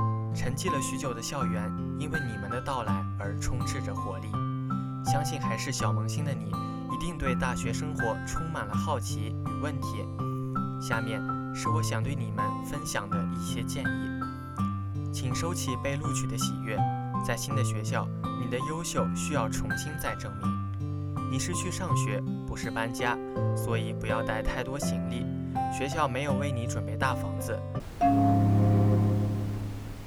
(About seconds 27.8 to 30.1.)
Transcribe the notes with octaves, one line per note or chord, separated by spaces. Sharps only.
G#2 C3 F3 C#4 F5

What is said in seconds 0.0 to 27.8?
沉寂了许久的校园，因为你们的到来而充斥着活力。相信还是小萌新的你，一定对大学生活充满了好奇与问题。下面是我想对你们分享的一些建议，请收起被录取的喜悦。在新的学校，你的优秀需要重新再证明。你是去上学，不是搬家，所以不要带太多行李。学校没有为你准备大房子，